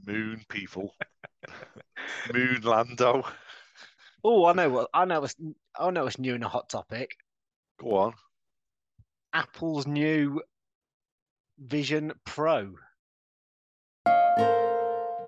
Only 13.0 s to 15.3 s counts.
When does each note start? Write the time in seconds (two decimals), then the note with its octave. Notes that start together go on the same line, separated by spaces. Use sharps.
14.06 C#5 D#5 F5
14.37 A4 A#4 C5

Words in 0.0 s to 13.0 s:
moon, people. moon Lando. Oh, I know what I know. It's I know it's new and a hot topic. Go on. Apple's new Vision Pro.